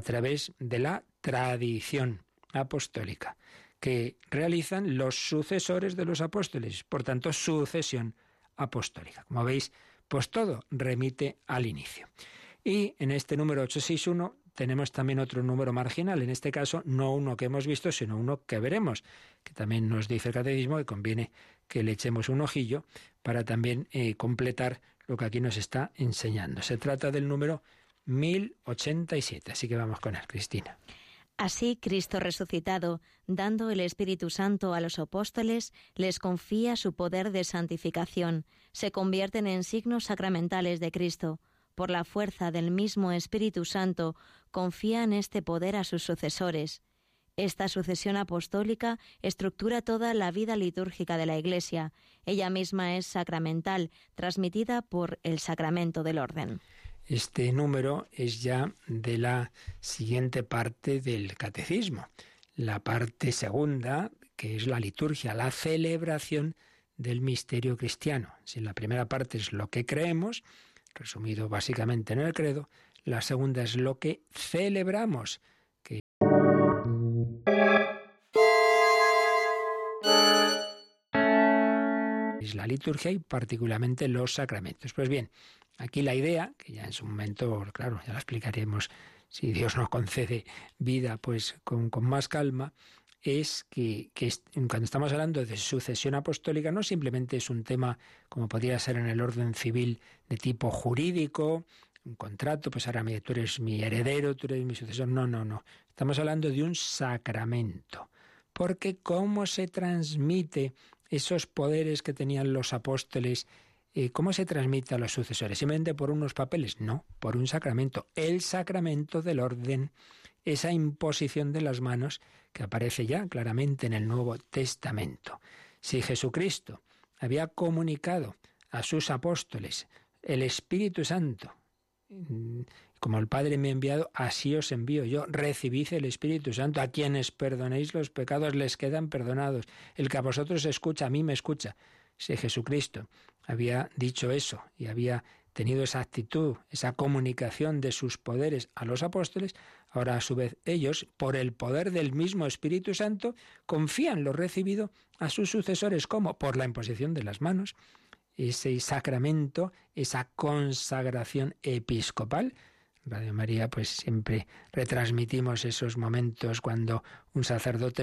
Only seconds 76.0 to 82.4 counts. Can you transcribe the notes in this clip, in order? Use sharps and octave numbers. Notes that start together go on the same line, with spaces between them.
A2 D3 G3 D#4 F#4
A#2
G#3 G4 C#5 E5 G#5 D6
G#4 A4 E5 F5 C6
G#3 D4 A4 C#5 F#6
A3 C#4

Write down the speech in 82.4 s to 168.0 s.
es la liturgia y particularmente los sacramentos. Pues bien, aquí la idea, que ya en su momento, claro, ya la explicaremos si Dios nos concede vida, pues con, más calma, es que, que, cuando estamos hablando de sucesión apostólica no simplemente es un tema como podría ser en el orden civil de tipo jurídico, un contrato, pues ahora tú eres mi heredero, tú eres mi sucesor. No, no, no. Estamos hablando de un sacramento. Porque cómo se transmite esos poderes que tenían los apóstoles, eh, ¿cómo se transmite a los sucesores? ¿Simplemente por unos papeles? No, por un sacramento. El sacramento del orden, esa imposición de las manos que aparece ya claramente en el Nuevo Testamento. Si Jesucristo había comunicado a sus apóstoles el Espíritu Santo, como el Padre me ha enviado, así os envío yo. Recibid el Espíritu Santo. A quienes perdonéis los pecados les quedan perdonados. El que a vosotros escucha, a mí me escucha. Si Jesucristo había dicho eso y había tenido esa actitud, esa comunicación de sus poderes a los apóstoles, ahora a su vez ellos, por el poder del mismo Espíritu Santo, confían lo recibido a sus sucesores. como Por la imposición de las manos ese sacramento, esa consagración episcopal. Radio María, pues siempre retransmitimos esos momentos cuando un sacerdote